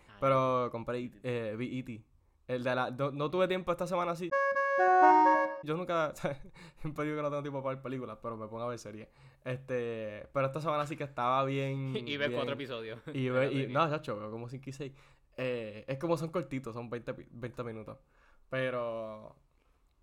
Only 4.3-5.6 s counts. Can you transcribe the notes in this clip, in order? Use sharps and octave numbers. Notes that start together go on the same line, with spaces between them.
C#5
C#5
F#4
D#4
C#5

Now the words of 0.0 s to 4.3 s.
Ah, pero compré, E.T., eh, vi E.T. El de la, no, no tuve tiempo esta semana así.